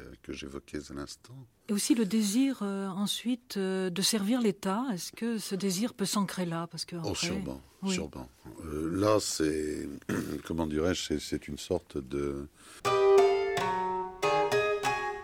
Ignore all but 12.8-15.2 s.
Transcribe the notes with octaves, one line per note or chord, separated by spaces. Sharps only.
G4 B4 D#5
A4 F5
F3 F#3
D3 D#3 G#4 G#5
G#4 D#5
F#4 G#4 G#5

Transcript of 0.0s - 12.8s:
que j'évoquais à l'instant. Et aussi le désir ensuite de servir l'État. Est-ce que ce désir peut s'ancrer là? Parce que oh, sûrement, sûrement. là, c'est comment dirais-je, c'est une sorte de